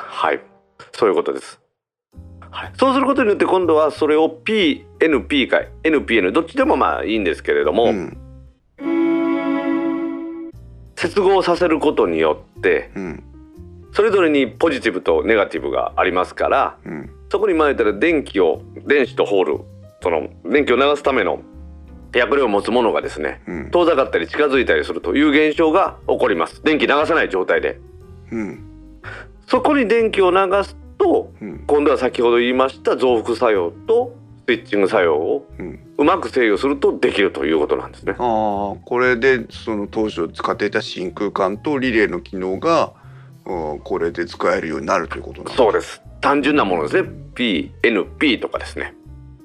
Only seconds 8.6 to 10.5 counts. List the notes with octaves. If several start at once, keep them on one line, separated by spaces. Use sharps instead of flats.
C#4 E4